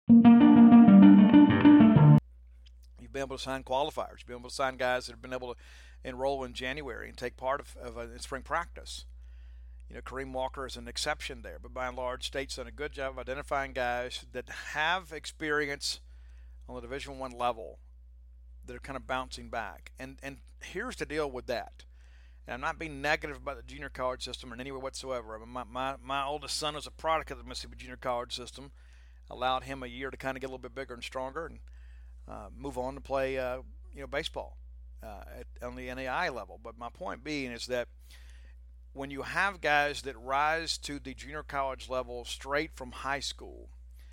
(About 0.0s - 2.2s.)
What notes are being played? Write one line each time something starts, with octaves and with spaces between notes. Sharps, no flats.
A#3
A#3
D4
A#3
A#3
G3
D4
A3
D4
G2
D4
A3
D3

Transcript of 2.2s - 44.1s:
You've been able to sign qualifiers. You've been able to sign guys that have been able to enroll in January and take part of, of a spring practice. You know, Kareem Walker is an exception there, but by and large, state's done a good job of identifying guys that have experience on the Division One level that are kind of bouncing back. And and here's the deal with that. And I'm not being negative about the junior college system in any way whatsoever. I mean, my, my, my oldest son is a product of the Mississippi junior college system. Allowed him a year to kind of get a little bit bigger and stronger and uh, move on to play, uh, you know, baseball uh, at, on the NAIA level. But my point being is that when you have guys that rise to the junior college level straight from high school,